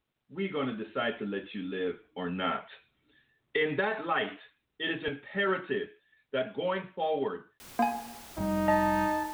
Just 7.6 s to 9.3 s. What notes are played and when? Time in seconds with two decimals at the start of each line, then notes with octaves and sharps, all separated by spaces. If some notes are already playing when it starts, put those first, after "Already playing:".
7.79 A#3 G#5
8.38 F1 G3 D#4
8.68 D#5 A5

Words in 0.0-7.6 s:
we're going to decide to let you live or not. In that light, it is imperative that going forward,